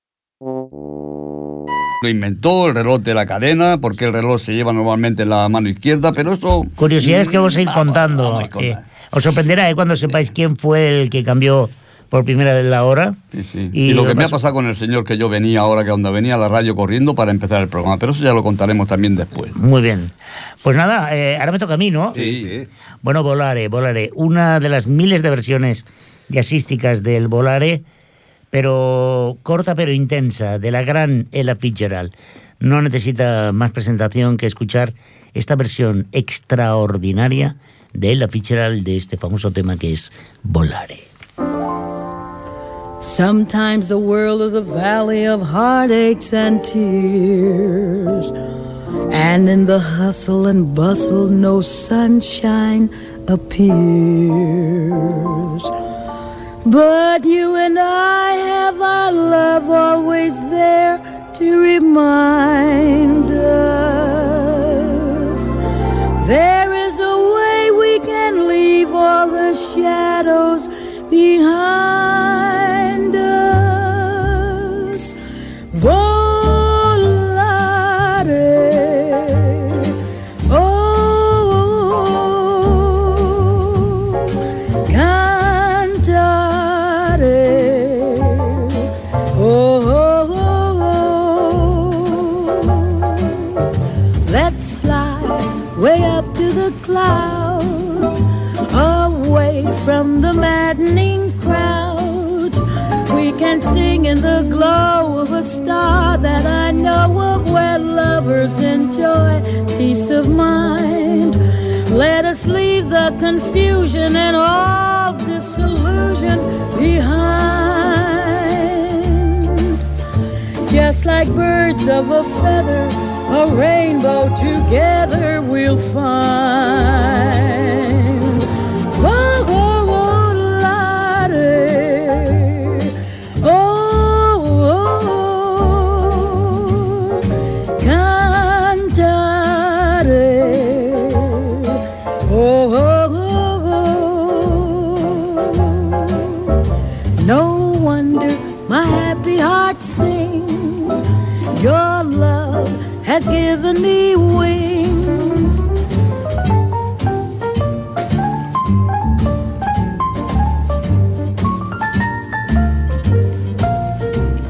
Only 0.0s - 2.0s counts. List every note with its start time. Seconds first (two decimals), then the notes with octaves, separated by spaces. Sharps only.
0.43 C3
0.73 D2
1.68 B5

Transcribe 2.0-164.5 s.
lo inventó, el reloj de la cadena, porque el reloj se lleva normalmente en la mano izquierda, pero eso... Curiosidades que vamos a ir Vamos, a ir contando. Eh, os sorprenderá ¿eh? cuando sepáis quién fue el que cambió por primera vez la hora. Sí, sí. Y, lo que me ha pasado con el señor que yo venía ahora, que donde venía a la radio corriendo para empezar el programa, pero eso ya lo contaremos también después. Muy bien. Pues nada, eh, ahora me toca a mí, ¿no? Sí, sí. Bueno, Volare, Volare. Una de las miles de versiones jazzísticas del Volare, pero corta pero intensa, de la gran Ella Fitzgerald. No necesita más presentación que escuchar esta versión extraordinaria de de este famoso tema que es Volare. Sometimes the world is a valley of heartaches and tears. And in the hustle and bustle, no sunshine appears. But you and I have our love always there to remind us. There the shadows behind confusion and all disillusion behind. Just like birds of a feather, a rainbow together we'll find. Given me wings.